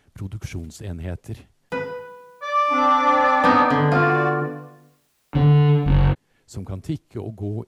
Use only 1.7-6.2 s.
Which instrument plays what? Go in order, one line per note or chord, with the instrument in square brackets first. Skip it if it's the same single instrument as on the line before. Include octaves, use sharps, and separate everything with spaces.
[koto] B4
[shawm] D5
[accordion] C4 D4
[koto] B3 D#4
D3
[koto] F4 [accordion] F#4 D5
[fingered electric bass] D3
F#1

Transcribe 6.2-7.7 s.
som kan tikke og gå